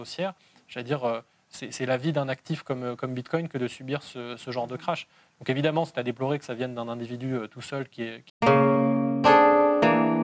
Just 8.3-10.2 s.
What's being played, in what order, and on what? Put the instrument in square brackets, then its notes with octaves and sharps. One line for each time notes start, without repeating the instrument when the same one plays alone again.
[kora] C#3 A#3
C4 D4 G#4 A4
E3 A#3